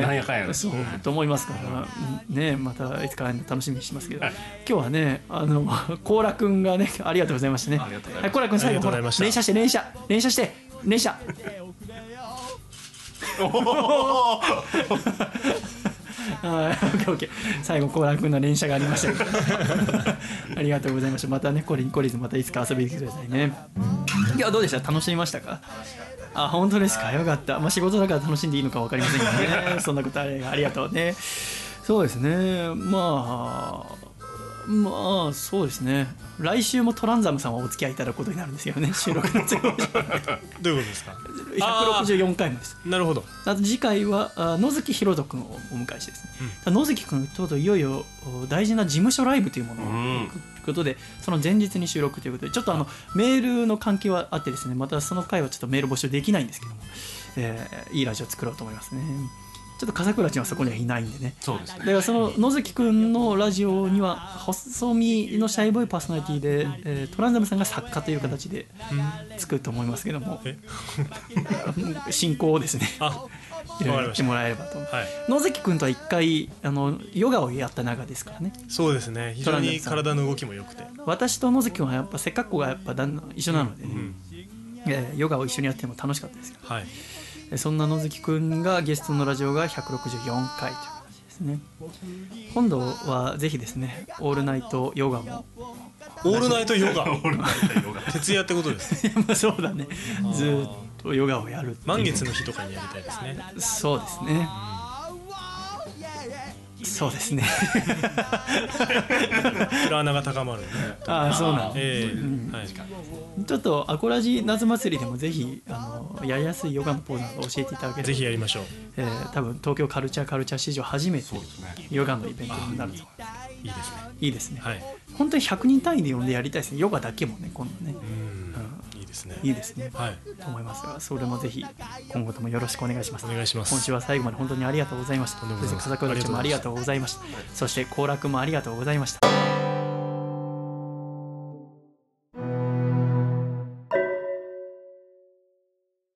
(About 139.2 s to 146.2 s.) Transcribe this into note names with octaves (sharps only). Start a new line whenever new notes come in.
D3 G3 B3 C4 G4
B2 E3 B3
F#4 C#5 E5 B5